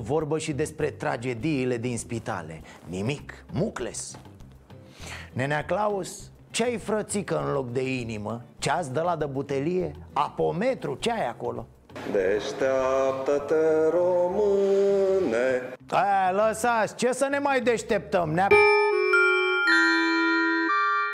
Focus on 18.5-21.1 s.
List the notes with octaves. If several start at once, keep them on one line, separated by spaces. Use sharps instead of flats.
G#4 A5 D7
F#4
F6
E4 G6 A6 A#6
D6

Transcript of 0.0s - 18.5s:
vorbă și despre tragediile din spitale Nimic, mucles Nenea Claus, ce ai frățică în loc de inimă? Ce-ați de la de butelie? Apometru, ce ai acolo? Deșteaptă-te, române Aia, lăsați, ce să ne mai deșteptăm? Ne-a